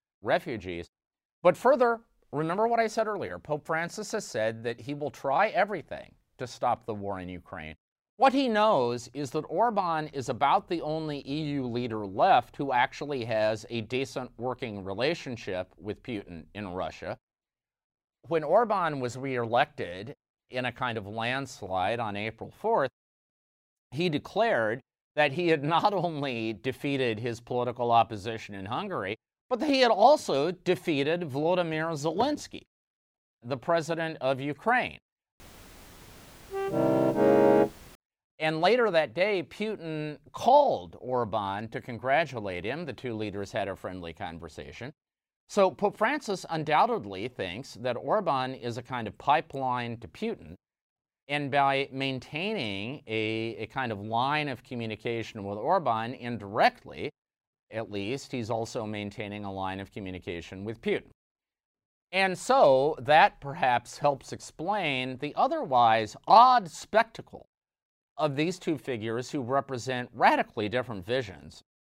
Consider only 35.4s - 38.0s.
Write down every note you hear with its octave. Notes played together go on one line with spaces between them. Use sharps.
G4
A2 C3 D#3 G3
A2 C#3 G#3 A#3 C#4 D#4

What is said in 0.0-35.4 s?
refugees. But further, Remember what I said earlier. Pope Francis has said that he will try everything to stop the war in Ukraine. What he knows is that Orban is about the only EU leader left who actually has a decent working relationship with Putin in Russia. When Orban was reelected in a kind of landslide on April 4th, he declared that he had not only defeated his political opposition in Hungary, but he had also defeated Volodymyr Zelensky, the president of Ukraine.